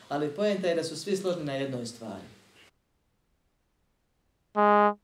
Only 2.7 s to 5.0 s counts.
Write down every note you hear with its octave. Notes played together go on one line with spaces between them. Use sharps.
G#3